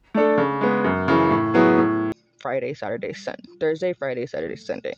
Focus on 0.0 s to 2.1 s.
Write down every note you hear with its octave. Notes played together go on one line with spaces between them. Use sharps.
A3 D4 A4
C#3
G#3 B3
F#2
C#3 E3
A2
F#3 B3 E4 G#4
A2